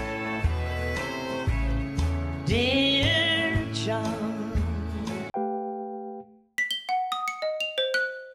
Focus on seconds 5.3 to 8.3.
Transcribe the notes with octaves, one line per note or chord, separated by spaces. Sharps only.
A3 G4 B4 F5 G5
B6
G7
F#5
D#6
C#7
D#5
F7
C5
F#6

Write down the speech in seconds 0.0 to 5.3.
Dear John,